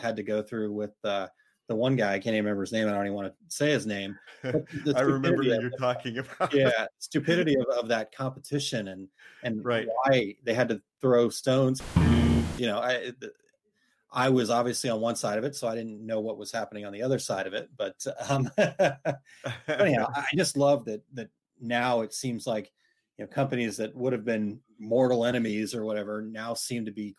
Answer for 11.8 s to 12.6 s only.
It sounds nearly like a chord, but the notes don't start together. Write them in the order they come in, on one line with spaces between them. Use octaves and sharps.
E2 D3 A#2 G2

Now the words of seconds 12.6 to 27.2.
You know, I I was obviously on one side of it, so I didn't know what was happening on the other side of it. But um, anyhow, I just love that that now it seems like you know companies that would have been mortal enemies or whatever now seem to be